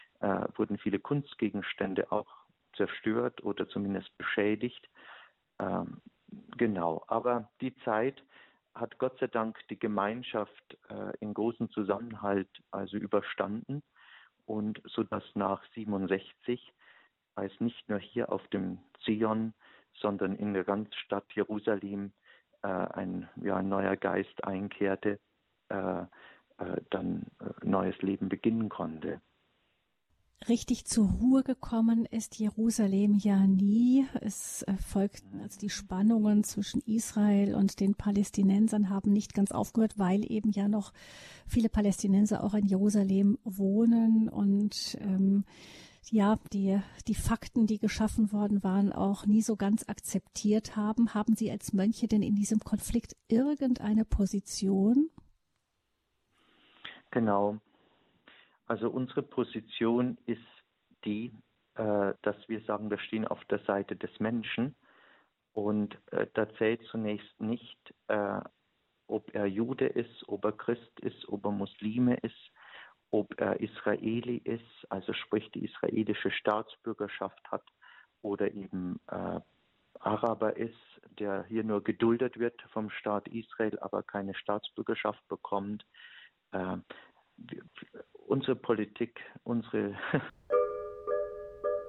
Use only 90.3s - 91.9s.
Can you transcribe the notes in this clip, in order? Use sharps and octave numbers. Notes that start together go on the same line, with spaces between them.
G#4 B4 D5
G#4 B4 D5
G#4 B4 D5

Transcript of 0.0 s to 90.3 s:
äh, wurden viele Kunstgegenstände auch zerstört oder zumindest beschädigt. Ähm, genau, aber die Zeit hat Gott sei Dank die Gemeinschaft äh, in großem Zusammenhalt also überstanden und so dass nach 67 als nicht nur hier auf dem Zion, sondern in der ganzen Stadt Jerusalem äh, ein, ja, ein neuer Geist einkehrte, äh, äh, dann äh, neues Leben beginnen konnte. Richtig zur Ruhe gekommen ist Jerusalem ja nie. Es folgten also die Spannungen zwischen Israel und den Palästinensern haben nicht ganz aufgehört, weil eben ja noch viele Palästinenser auch in Jerusalem wohnen und ähm, ja, die, die Fakten, die geschaffen worden waren, auch nie so ganz akzeptiert haben. Haben Sie als Mönche denn in diesem Konflikt irgendeine Position? Genau. Also unsere Position ist die, äh, dass wir sagen, wir stehen auf der Seite des Menschen und äh, da zählt zunächst nicht, äh, ob er Jude ist, ob er Christ ist, ob er Muslime ist, ob er Israeli ist, also sprich die israelische Staatsbürgerschaft hat oder eben äh, Araber ist, der hier nur geduldet wird vom Staat Israel, aber keine Staatsbürgerschaft bekommt. Äh, unsere Politik, unsere,